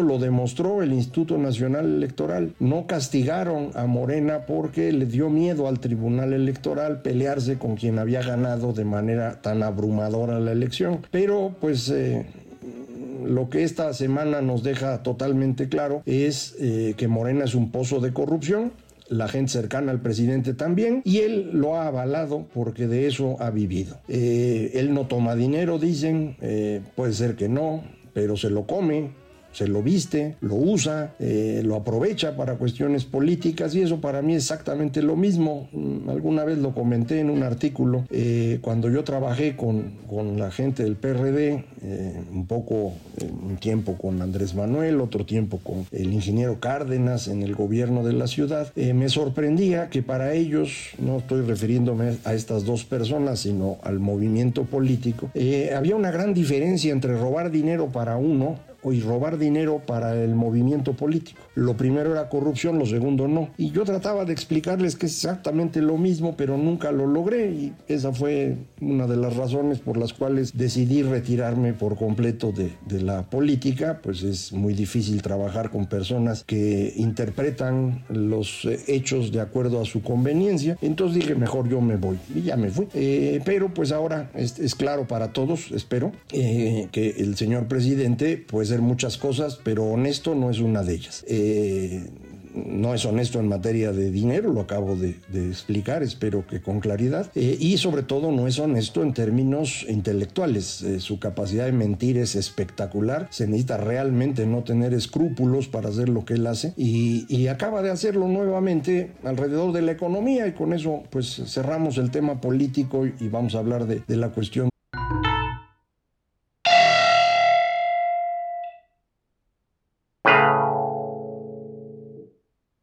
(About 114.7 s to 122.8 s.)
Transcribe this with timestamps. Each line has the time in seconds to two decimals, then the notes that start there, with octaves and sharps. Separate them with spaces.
114.93 A#1 B2 B5 F#6
115.10 G2 D#4
115.25 A4 A#5
116.66 E5 F5
120.25 A2 C#3 B4 F5